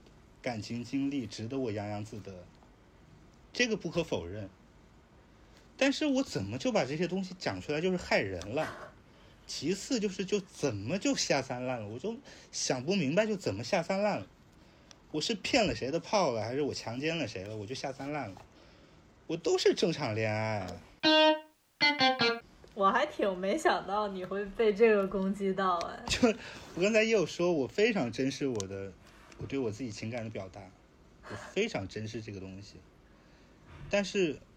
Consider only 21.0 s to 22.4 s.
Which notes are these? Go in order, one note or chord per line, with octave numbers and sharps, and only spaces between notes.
D#4
D4
C4
A#3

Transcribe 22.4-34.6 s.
我还挺没想到你会被这个攻击到哎。就我刚才也有说，我非常珍视我的，我对我自己情感的表达，我非常珍视这个东西。但是